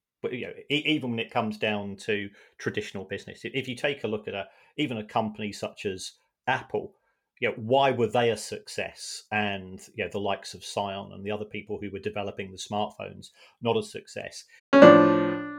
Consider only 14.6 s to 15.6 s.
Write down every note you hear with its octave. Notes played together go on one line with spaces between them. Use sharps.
C#4
A2 F3 D4